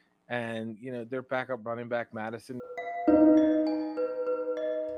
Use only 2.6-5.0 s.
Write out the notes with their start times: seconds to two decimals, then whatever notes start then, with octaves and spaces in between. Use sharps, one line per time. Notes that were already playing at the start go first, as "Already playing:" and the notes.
Already playing: B4
2.78 F5
3.07 D#4 B4
3.37 D#5
3.67 G#5
3.97 B4
4.27 B4
4.57 D#5